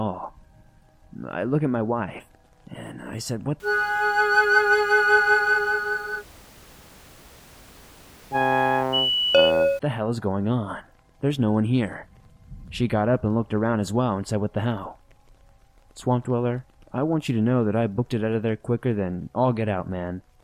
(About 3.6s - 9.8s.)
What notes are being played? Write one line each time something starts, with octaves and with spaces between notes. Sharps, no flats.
G#4 F#6
C3 G#5
F#7
E2 C#5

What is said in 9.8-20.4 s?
the hell is going on? There's no one here. She got up and looked around as well and said, What the hell? Swamp Dweller, I want you to know that I booked it out of there quicker than all get out, man.